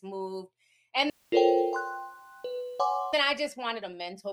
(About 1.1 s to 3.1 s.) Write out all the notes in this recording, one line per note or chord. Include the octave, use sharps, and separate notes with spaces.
F4 A4 A#4 C5 C#5 G5
G5 C6 F#6
B4
C#5 F#5 G#5 C6 D6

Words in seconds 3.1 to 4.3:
then I just wanted a mental